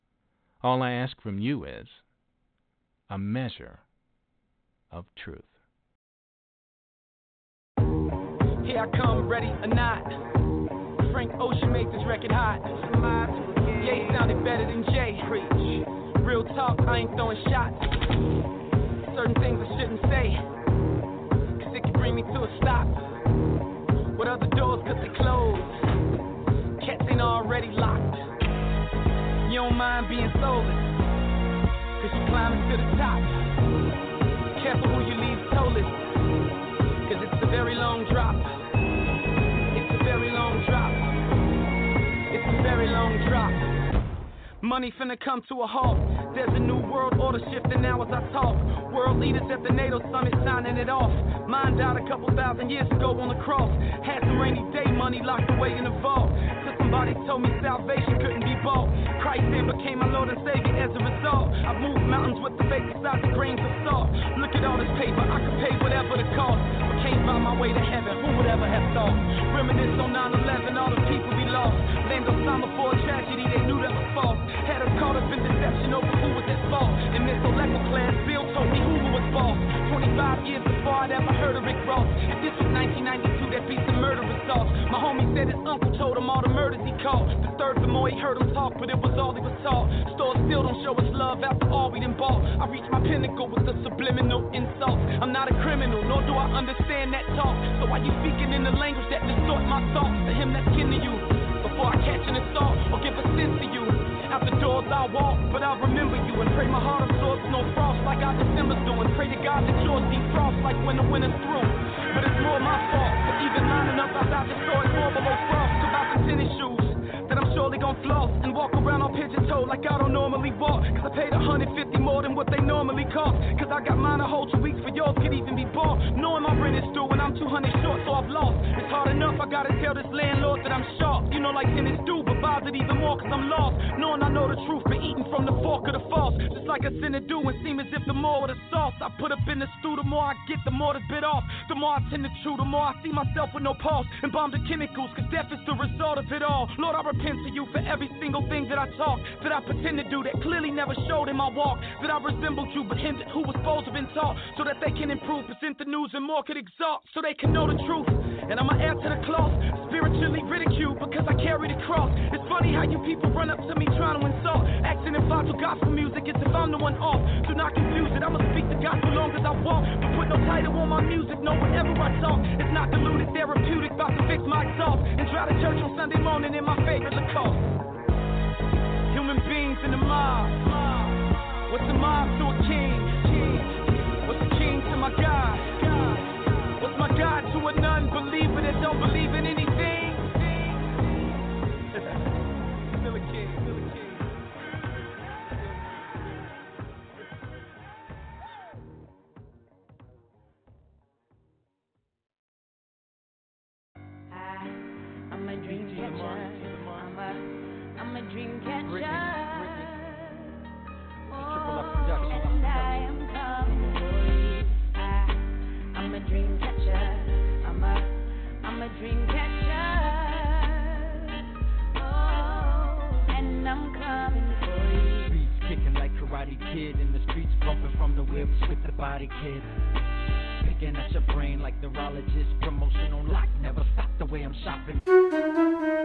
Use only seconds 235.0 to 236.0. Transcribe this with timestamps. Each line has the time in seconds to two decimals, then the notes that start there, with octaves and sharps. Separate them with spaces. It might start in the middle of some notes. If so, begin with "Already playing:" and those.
235.07 F#4
235.31 D#4
235.55 E4
235.79 D#4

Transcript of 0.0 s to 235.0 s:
All I ask from you is a measure of truth. Here I come, ready or not. Frank Ocean made this record hot. He sounded better than Jay. Real talk, I ain't throwing shots certain things I shouldn't say. Cause it bring me to a stop. What other doors could they close? Cats ain't already locked. You don't mind being soulless. Cause you're climbing to the top. Careful who you Money finna come to a halt. There's a new world order shifting now as I talk. World leaders at the NATO summit signing it off. Mine died a couple thousand years ago on the cross. Had some rainy day money locked away in the vault. Till somebody told me salvation couldn't be bought. Christ then became my Lord and Savior as a result. I've moved mountains with the faith beside the grains of salt. Look at all this paper, I could pay whatever the cost. But can't find my way to heaven, who would ever have thought? Reminisce on 9 11, all the people we lost. Land Osama for a tragedy, they knew that was false. Had us caught up in deception over who was at fault. In this Oleco class, Bill told me who was boss. 25 years before I'd ever heard of Rick Ross. If this was 1992, that piece of murder off. My homie said his uncle told him all the murders he caught. The third, the more he heard him talk, but it was all he was taught. Stores still don't show us love after all we done bought. I reached my pinnacle with the subliminal insults. I'm not a criminal, nor do I understand that talk. So why you speaking in the language that distort my thoughts to him that's kin to you? Before I catch an assault or give a sense to you. Out the doors I walk, but I remember you and pray my heart absorbs no frost like I December's doing. Pray to God that yours defrost like when the winter's through. But it's more my fault for even lining up outside the store. It's more below frost about the tennis shoes that I'm surely gon' floss and walk around on pigeon toed like I don't normally walk. Cause I paid 150 more than what they normally cost. Cause I got mine a whole two weeks for yours could even be bought. Knowing my rent is due and I'm 200 short, so I've lost. It's hard enough, I gotta tell this landlord that I'm sharp. You know, like tenants do, but bothered even more cause I'm lost. Knowing I know the truth, but eating from the fork of the false. Just like a sinner do and seem as if the more of the sauce I put up in the stew, the more I get, the more that's bit off. The more I tend to chew, the more I see myself with no pulse. And bomb the chemicals, cause death is the result of it all. Lord, I repent to you for every single thing that I talk, that I pretend to do, that clearly never showed in my walk, that I resembled you but hindered who was supposed to have been taught, so that they can improve, present the news and more could exalt, so they can know the truth. And I'm an heir to the cloth, spiritually ridiculed because I carry the cross. It's funny how you people run up to me trying to insult, acting I do gospel music as if I'm the one off. Do not confuse it, I'ma speak the gospel long as I walk, but put no title on my music, no whenever I talk. It's not diluted, therapeutic, about to fix my exhaust, and try to church on Sunday morning in my mob. What's a mob to a king? A king to my God? What's my God to a non-believer that don't believe in anything? A king. A king. dream catcher. I'm a dream catcher. Brittany, Oh, F Production. and I am coming for you. I, I'm a dream catcher. I'm a, I'm a dream catcher. Oh, and I'm coming for you. Beats kicking like Karate Kid in the streets, bumping from the whips with the body kid. Picking at your brain like neurologist, promotion on lock, never stop the way I'm shopping